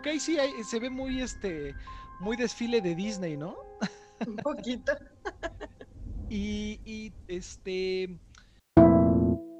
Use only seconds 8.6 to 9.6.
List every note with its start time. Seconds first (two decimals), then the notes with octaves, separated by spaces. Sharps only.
8.77 F1 F2 A#2 E4